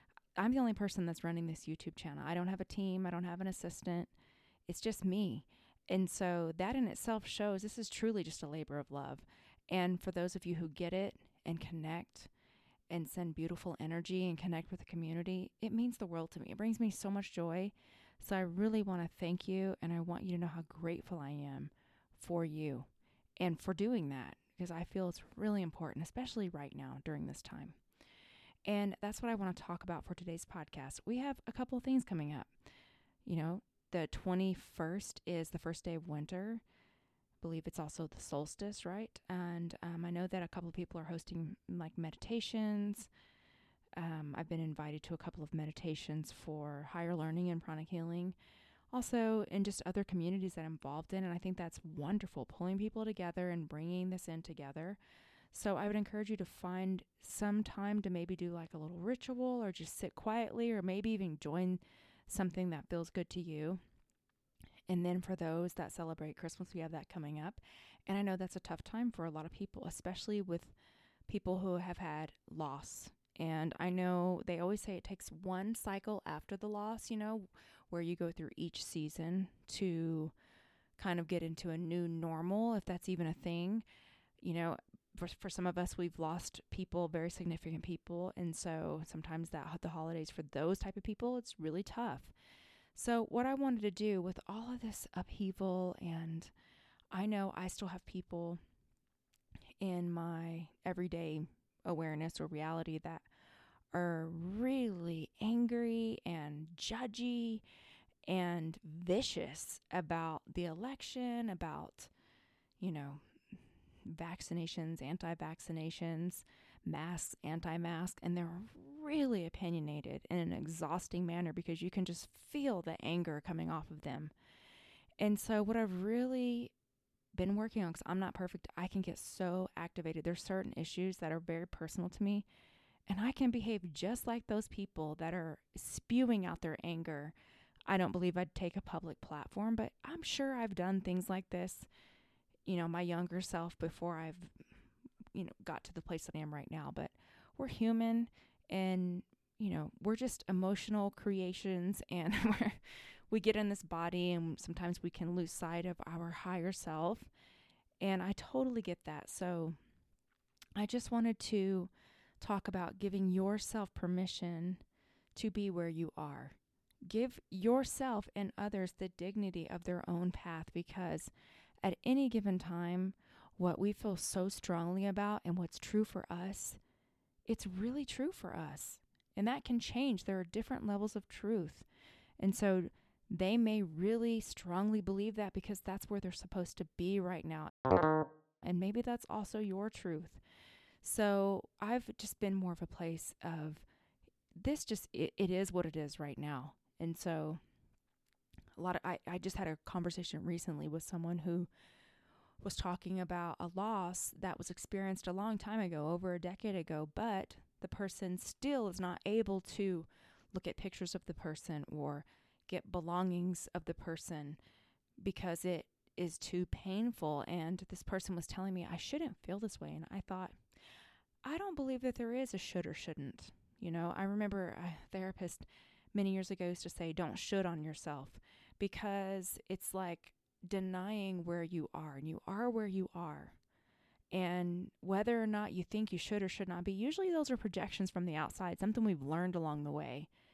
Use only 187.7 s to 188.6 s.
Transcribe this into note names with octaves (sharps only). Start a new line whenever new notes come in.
C3
F#2
F3
D#3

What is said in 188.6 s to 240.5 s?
And maybe that's also your truth. So I've just been more of a place of this just, it, it is what it is right now. And so a lot of, I, I just had a conversation recently with someone who was talking about a loss that was experienced a long time ago, over a decade ago, but the person still is not able to look at pictures of the person or get belongings of the person because it is too painful. And this person was telling me I shouldn't feel this way. And I thought, I don't believe that there is a should or shouldn't. You know, I remember a therapist many years ago used to say, don't should on yourself because it's like denying where you are, and you are where you are. And whether or not you think you should or should not be, usually those are projections from the outside, something we've learned along the way.